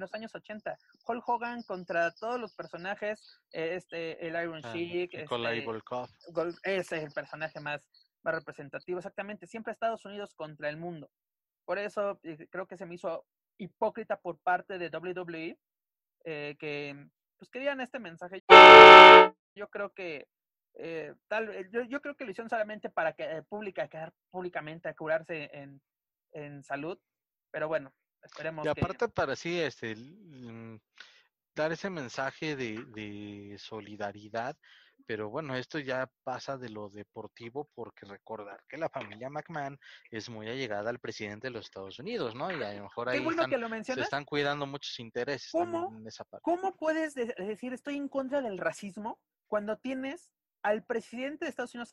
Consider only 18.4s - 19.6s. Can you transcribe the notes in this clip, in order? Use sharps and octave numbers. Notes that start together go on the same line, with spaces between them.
F#3 D#4 G4 A4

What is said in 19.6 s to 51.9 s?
Yo creo que tal, yo, yo, creo que lo hicieron solamente para que pública quedar públicamente a curarse en, en salud pero bueno, esperemos. Y aparte para sí, este, mm, dar ese mensaje de, solidaridad, pero bueno, esto ya pasa de lo deportivo porque recordar que la familia McMahon es muy allegada al presidente de los Estados Unidos, ¿no? Y a lo mejor ahí están, se están cuidando muchos intereses ¿Cómo, en esa parte. ¿Cómo puedes decir estoy en contra del racismo cuando tienes al presidente de Estados Unidos,